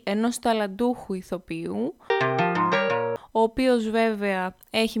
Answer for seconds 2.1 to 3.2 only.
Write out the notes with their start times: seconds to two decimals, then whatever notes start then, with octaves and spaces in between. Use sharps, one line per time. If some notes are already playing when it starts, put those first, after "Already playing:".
Already playing: G4 A#4
2.21 C3
2.38 F3
2.55 G#2
2.72 G3 A#4 C#5
2.90 A#2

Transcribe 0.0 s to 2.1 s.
ενός ταλαντούχου ηθοποιού,